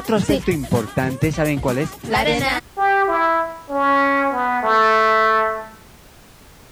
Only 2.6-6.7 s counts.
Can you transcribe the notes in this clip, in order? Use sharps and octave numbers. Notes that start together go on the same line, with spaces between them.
G4
E4
C#4
B3
A3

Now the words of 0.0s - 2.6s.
otro aspecto importante, ¿saben cuál es? La arena.